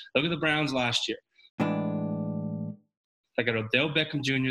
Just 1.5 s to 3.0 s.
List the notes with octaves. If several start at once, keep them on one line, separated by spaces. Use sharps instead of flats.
A2 E3 G#3 B3 D4